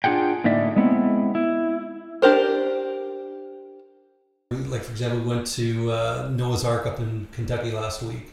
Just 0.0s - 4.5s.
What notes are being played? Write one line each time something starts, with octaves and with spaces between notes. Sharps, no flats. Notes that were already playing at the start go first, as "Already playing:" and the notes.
D4 F4 G#4 F#5 G5
A2 D3 A#3 D#4 D5 E5
G#3 B3 C4 E4
E4
D4 G4 A#4 C5